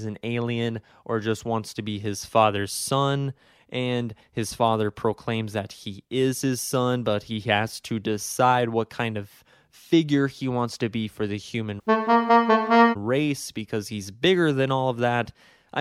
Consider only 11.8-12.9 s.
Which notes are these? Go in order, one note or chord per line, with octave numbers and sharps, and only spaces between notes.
A3
A#3
A#3
A3
A#3